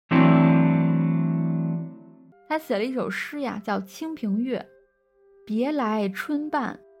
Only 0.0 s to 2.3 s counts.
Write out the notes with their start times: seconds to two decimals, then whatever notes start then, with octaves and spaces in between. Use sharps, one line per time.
0.11 E3 F#3 A3 C4 D4 E4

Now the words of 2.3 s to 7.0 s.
他写了一首诗呀，叫《清平乐》：别来春半，